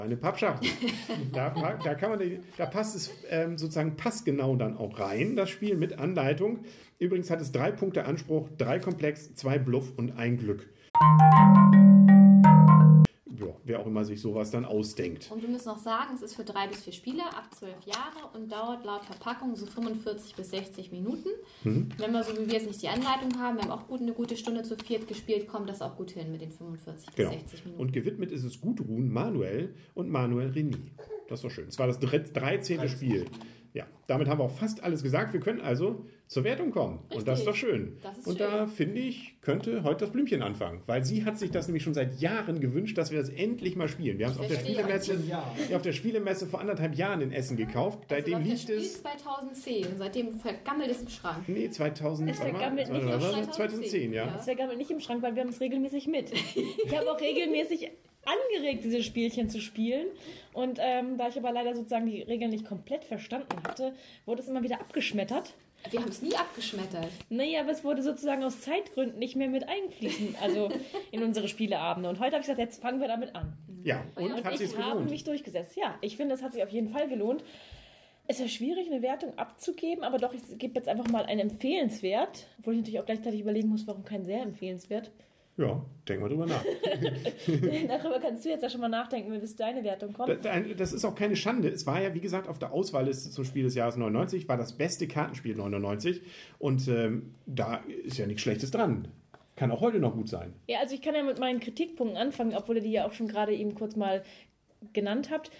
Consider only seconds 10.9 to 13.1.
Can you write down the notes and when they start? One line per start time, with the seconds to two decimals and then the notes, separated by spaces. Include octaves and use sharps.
10.95 A#5
11.01 D#3 C6
11.19 G5
11.32 C6
11.36 G3 A#5
11.55 C6
11.73 G3
12.08 G3
12.44 D#3 A#5
12.68 C6
12.80 D#3